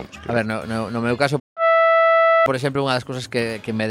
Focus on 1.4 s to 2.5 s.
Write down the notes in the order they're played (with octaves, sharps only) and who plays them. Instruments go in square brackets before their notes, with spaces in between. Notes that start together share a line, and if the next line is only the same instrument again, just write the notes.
[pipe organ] E5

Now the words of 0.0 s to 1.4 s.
vamos. Que... A ver, no, no, no meu caso,